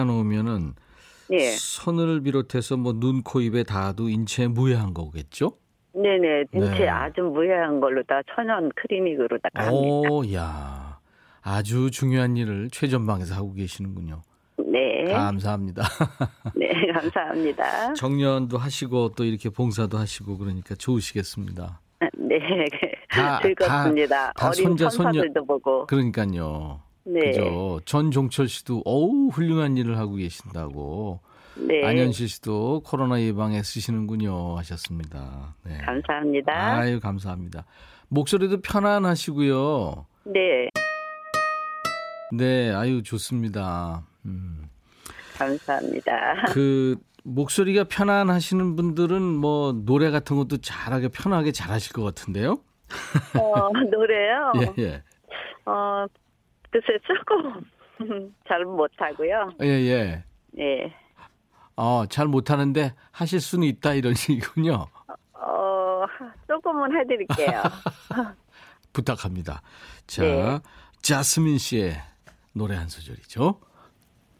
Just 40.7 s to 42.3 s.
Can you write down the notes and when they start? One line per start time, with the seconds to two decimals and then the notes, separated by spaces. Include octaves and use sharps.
40.76 D#5
41.34 D#5
41.85 E5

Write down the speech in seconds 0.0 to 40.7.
놓으면은 네, 손을 비롯해서 뭐 눈, 코, 입에 닿아도 인체에 무해한 거겠죠? 네, 네, 인체 네. 아주 무해한 걸로 다 천연 클리닉으로 다 갑니다. 오, 야. 아주 중요한 일을 최전방에서 하고 계시는군요. 네, 감사합니다. 네, 감사합니다. 정년도 하시고 또 이렇게 봉사도 하시고 그러니까 좋으시겠습니다. 네, 다- 즐겁습니다. 다- 다 어린 손자, 손녀- 천사들도 보고. 그러니까요. 네, 그죠. 전종철 씨도 어우 훌륭한 일을 하고 계신다고. 네, 안현실 씨도 코로나 예방에 쓰시는군요 하셨습니다. 네. 감사합니다. 아유 감사합니다. 목소리도 편안하시고요. 네,